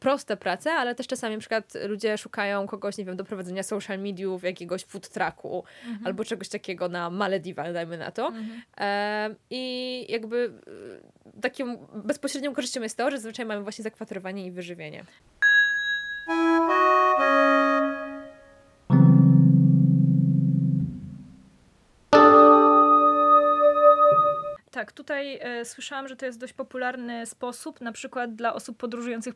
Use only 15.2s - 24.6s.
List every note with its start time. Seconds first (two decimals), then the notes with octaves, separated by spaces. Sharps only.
15.42 G#6
16.28 E4 G#5
16.68 F#4 D#5
17.18 C#4 D#5
18.90 C#3 E3 F#3 G3 B3 C4
22.13 D4 G4 A4 D#6
23.00 D5